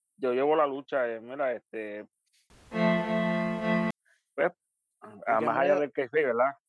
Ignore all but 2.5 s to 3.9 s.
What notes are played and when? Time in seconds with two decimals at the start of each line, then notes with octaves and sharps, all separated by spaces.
2.73 F3 A3
3.02 F3 A3
3.60 F3 A3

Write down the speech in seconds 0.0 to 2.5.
yo llevo la lucha, eh, mira, este.